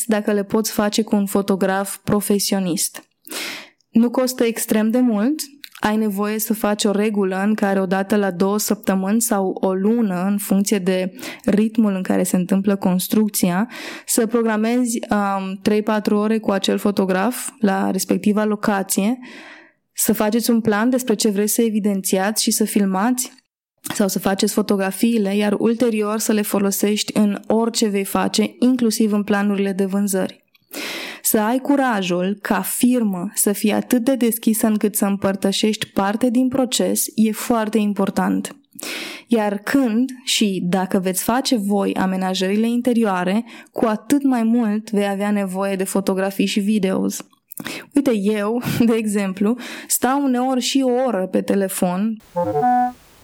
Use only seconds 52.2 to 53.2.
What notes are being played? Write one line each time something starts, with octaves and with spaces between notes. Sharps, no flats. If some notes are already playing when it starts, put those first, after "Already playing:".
F3
G#2
D3
B3